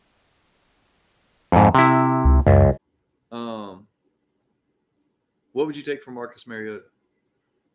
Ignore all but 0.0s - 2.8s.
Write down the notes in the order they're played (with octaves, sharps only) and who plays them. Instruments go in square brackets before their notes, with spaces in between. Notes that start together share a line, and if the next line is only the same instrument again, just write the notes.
[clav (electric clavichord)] F2 G#2
C3 E4
[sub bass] C#2
[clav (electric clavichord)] C#2 [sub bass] F#2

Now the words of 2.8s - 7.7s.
Um, what would you take for Marcus Mariota?